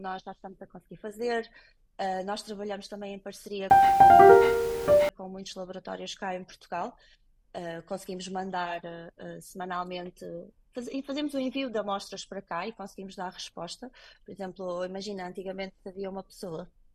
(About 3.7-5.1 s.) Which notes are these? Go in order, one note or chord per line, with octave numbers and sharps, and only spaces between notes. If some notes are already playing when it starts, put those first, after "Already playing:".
G5
G5
F5
G4
A#4
D5